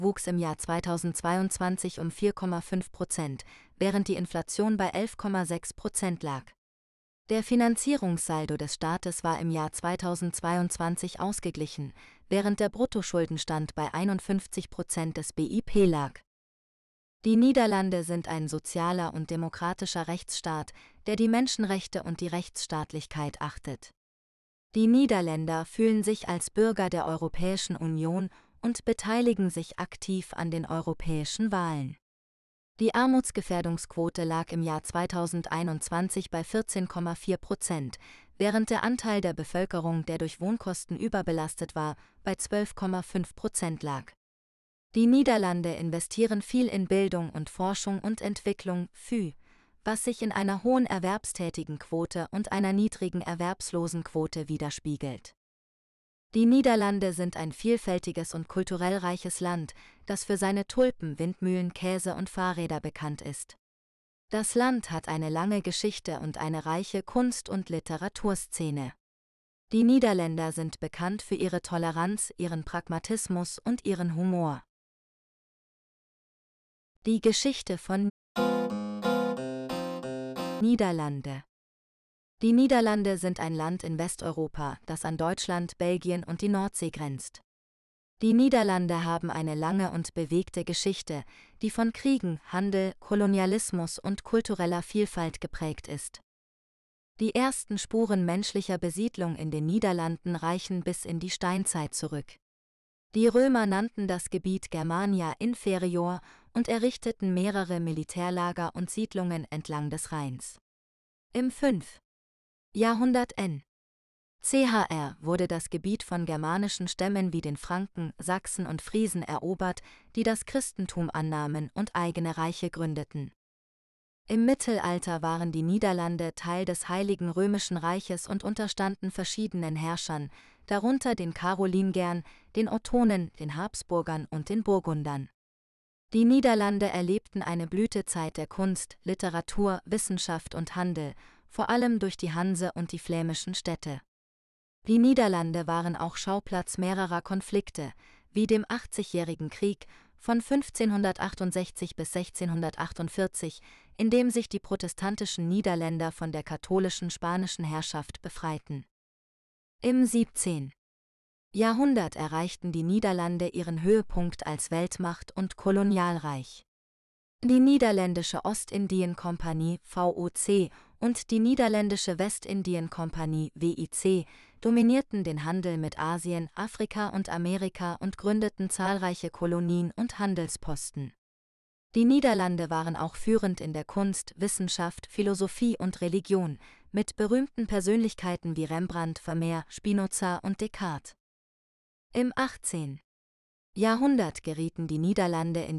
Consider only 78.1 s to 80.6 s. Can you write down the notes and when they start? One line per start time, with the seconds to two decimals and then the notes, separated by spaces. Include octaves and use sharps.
78.36 F3 G#3 B3 F4
78.70 G#2
79.03 F3 G#3 B3 F4
79.37 C3
79.70 F3 C4 D#4
80.03 C3
80.36 F3 C4 D#4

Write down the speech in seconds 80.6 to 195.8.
Niederlande Die Niederlande sind ein Land in Westeuropa, das an Deutschland, Belgien und die Nordsee grenzt. Die Niederlande haben eine lange und bewegte Geschichte, die von Kriegen, Handel, Kolonialismus und kultureller Vielfalt geprägt ist. Die ersten Spuren menschlicher Besiedlung in den Niederlanden reichen bis in die Steinzeit zurück. Die Römer nannten das Gebiet Germania Inferior und errichteten mehrere Militärlager und Siedlungen entlang des Rheins. Im 5. Jahrhundert N. CHR wurde das Gebiet von germanischen Stämmen wie den Franken, Sachsen und Friesen erobert, die das Christentum annahmen und eigene Reiche gründeten. Im Mittelalter waren die Niederlande Teil des Heiligen Römischen Reiches und unterstanden verschiedenen Herrschern, darunter den Karolingern, den Ottonen, den Habsburgern und den Burgundern. Die Niederlande erlebten eine Blütezeit der Kunst, Literatur, Wissenschaft und Handel, vor allem durch die Hanse und die flämischen Städte. Die Niederlande waren auch Schauplatz mehrerer Konflikte, wie dem 80-jährigen Krieg von 1568 bis 1648, in dem sich die protestantischen Niederländer von der katholischen spanischen Herrschaft befreiten. Im 17. Jahrhundert erreichten die Niederlande ihren Höhepunkt als Weltmacht und Kolonialreich. Die niederländische Ostindien-Kompanie VOC und die niederländische Westindien-Kompanie WIC dominierten den Handel mit Asien, Afrika und Amerika und gründeten zahlreiche Kolonien und Handelsposten. Die Niederlande waren auch führend in der Kunst, Wissenschaft, Philosophie und Religion, mit berühmten Persönlichkeiten wie Rembrandt, Vermeer, Spinoza und Descartes. Im 18. Jahrhundert gerieten die Niederlande in